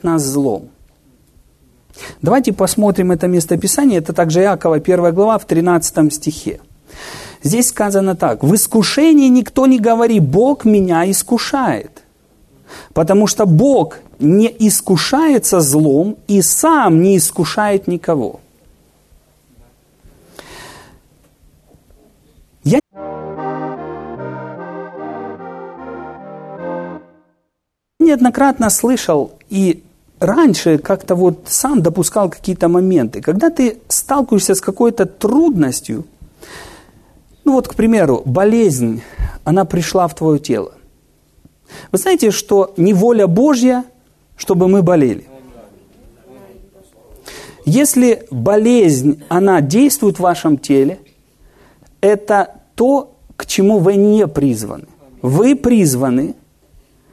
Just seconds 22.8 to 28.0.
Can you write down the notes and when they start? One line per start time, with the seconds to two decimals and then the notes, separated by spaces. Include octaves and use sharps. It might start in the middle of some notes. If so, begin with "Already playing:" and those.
22.94 D#2 D#3 G3
23.34 D#3 C4 D#4 G4
23.74 D#2 D#3 A#3 F4
24.15 C3 G3 D#4 A#4
24.55 F3 D#4 G4 C5
24.95 G2 D#3 A#3 D#4 G4
25.36 F3 C4 G4 A#4
25.76 D#2 D#3 C4 F4 A#4
26.15 D#3 G3 C4
26.56 F2 F3 D#4 C5